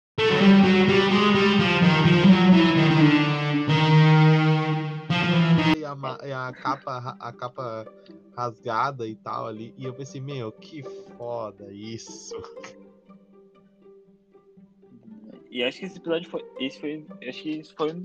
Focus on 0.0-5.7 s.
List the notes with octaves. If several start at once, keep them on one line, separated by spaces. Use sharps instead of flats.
A3
F#3
G3
F#3
G3
G#3
G3
F3
D#3
F3
G3
F#3
E3
D#3
D#3
D3
D#3
F3
F3
E3
D#3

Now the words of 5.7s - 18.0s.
e a, e a capa a capa rasgada e tal ali. E eu pensei, meu, que foda isso. E acho que esse episódio foi. Esse foi. Acho que isso foi